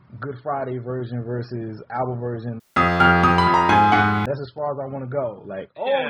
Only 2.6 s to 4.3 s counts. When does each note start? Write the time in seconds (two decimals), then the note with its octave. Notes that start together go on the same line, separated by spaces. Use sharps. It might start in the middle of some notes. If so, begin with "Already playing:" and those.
2.76 F2 D#6
3.00 F2 F6
3.23 F2 D#6
3.38 B5
3.47 F2
3.54 A#5
3.69 G#2 G#5
3.92 G#2 F#5